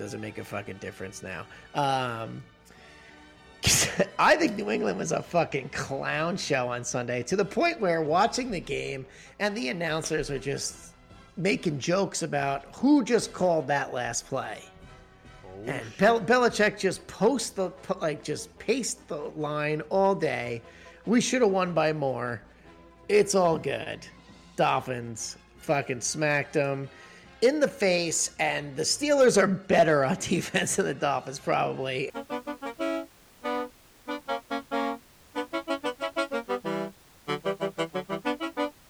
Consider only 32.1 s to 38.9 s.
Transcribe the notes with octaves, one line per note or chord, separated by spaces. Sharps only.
A#3 C#4
B3 D4
B3 D4
A#3 C#4
C#4 E4
B3 D4
B3 D4
A#3 C#4
A#3 C#4
A#3 C#4
B3 D4
C#4 E4
C#4 E4
B3 D4
C#4 E4
C#4 E4
A#3 C#4
G3 B3
E3 G3
D3 F#3
E3 G3
E3 G3
E3 G3
D3 F#3
E3 G3
B3 D4
C#4 E4
B3 D4